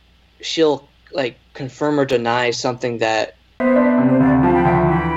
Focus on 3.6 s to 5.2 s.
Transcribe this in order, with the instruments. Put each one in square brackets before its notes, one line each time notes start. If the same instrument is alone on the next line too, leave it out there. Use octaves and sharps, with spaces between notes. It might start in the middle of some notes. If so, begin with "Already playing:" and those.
Already playing: [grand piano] B3 [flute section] C5 E5
[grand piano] D4
C3
[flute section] C5
[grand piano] D2 [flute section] D5 F5
[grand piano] F3 [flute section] F5 A5
[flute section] G5 B5
[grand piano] D2 [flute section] E5 G5
[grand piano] E3 [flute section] G5 B5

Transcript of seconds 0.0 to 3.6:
she'll like confirm or deny something that